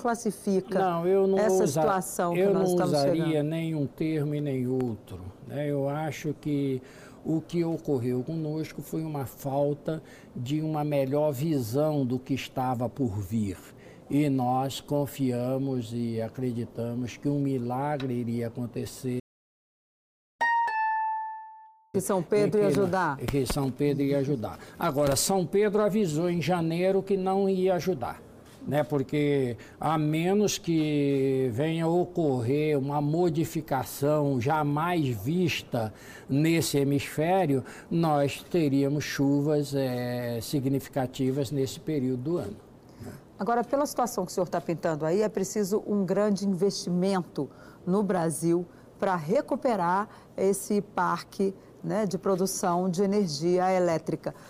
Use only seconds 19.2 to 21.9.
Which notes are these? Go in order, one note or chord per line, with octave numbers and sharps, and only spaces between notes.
A#5
A5